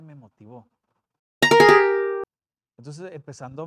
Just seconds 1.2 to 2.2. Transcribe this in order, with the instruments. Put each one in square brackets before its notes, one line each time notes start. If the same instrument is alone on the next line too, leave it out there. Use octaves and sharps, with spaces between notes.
[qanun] A#5
A#4
G#4
G4